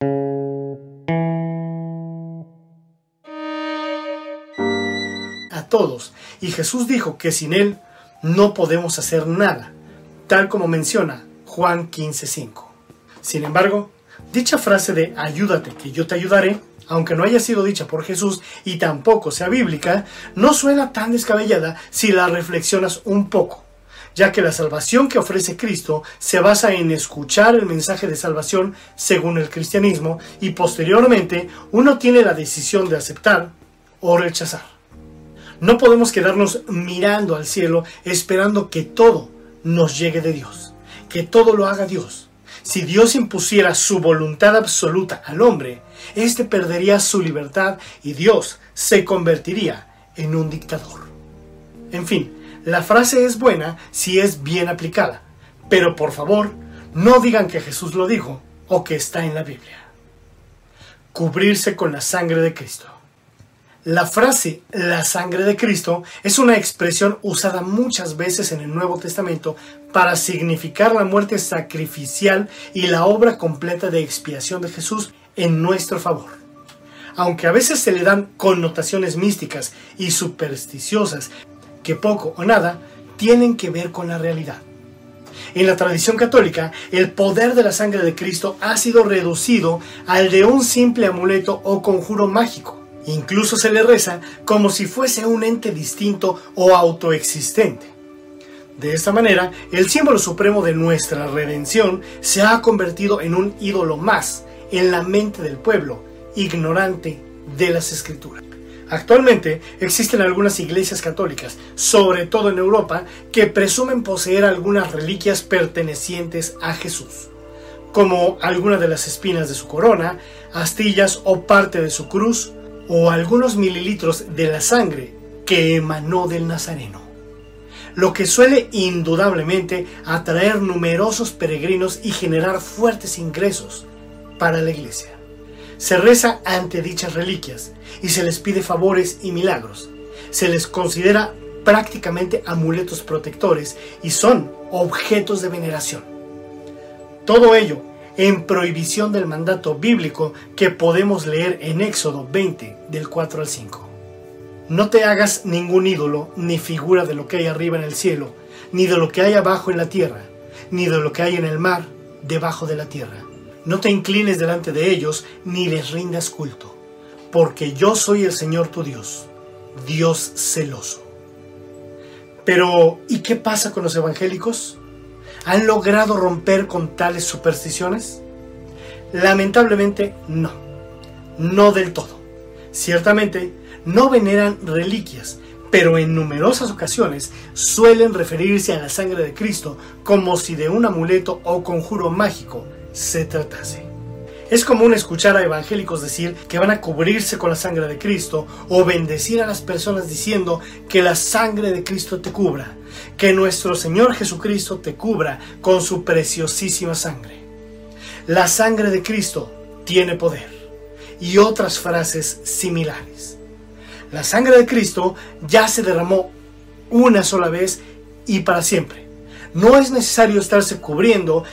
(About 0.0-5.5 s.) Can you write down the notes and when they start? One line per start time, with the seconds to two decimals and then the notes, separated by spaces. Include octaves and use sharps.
0.01 C#3
1.08 E3
3.30 D#4 D5
4.58 G2 A#3 B6